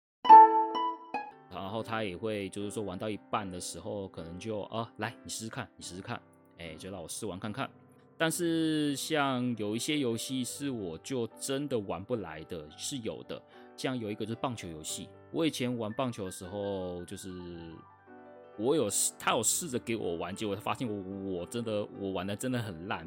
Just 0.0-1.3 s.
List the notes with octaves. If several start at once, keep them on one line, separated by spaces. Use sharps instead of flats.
B5
E4 A4 A5
B5
G#5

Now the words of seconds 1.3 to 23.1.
然后他也会就是说玩到一半的时候，可能就啊，来你试试看，你试试看。哎，就让我试玩看看。但是像有一些游戏是我就真的玩不来的，是有的。像有一个就是棒球游戏，我以前玩棒球的时候，就是我有试他有试着给我玩，结果他发现我我真的我玩的真的很烂。